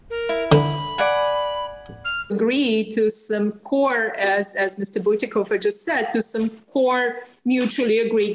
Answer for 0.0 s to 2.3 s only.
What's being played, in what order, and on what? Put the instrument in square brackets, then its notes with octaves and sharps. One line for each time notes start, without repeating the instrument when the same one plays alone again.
[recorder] A#4
[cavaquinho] E4
[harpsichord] D3 [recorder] B5
[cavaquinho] D5 F#5 G#5
[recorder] F6